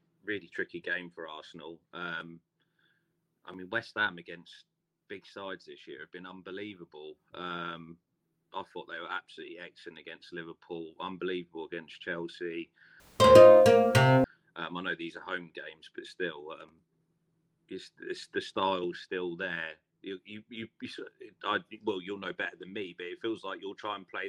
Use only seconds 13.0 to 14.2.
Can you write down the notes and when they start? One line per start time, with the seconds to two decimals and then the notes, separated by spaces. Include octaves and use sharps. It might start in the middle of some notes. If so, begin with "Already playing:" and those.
13.20 D#2 C5
13.35 D#4 F4
13.66 A#3
13.95 C3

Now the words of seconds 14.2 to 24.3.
Um, I know these are home games, but still, um, it's, it's the style's still there. You, you, you, you I, well, you'll know better than me, but it feels like you'll try and play